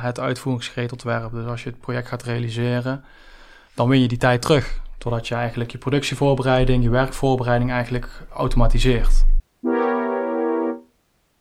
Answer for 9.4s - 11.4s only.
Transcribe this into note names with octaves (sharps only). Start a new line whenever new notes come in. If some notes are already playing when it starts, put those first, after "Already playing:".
B3 E4 G4 A#4 C#5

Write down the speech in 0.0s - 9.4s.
het uitvoeringsgereed ontwerp. Dus als je het project gaat realiseren, dan win je die tijd terug. Totdat je eigenlijk je productievoorbereiding, je werkvoorbereiding eigenlijk automatiseert.